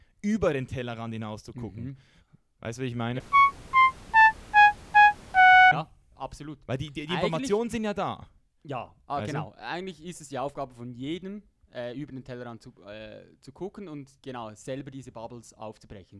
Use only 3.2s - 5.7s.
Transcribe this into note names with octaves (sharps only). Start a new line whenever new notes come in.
C#6
C6
A5
G#5
G#5
F#5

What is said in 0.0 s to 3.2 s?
über den Tellerrand hinaus zu gucken? Mhm. Weißt du, wie ich meine?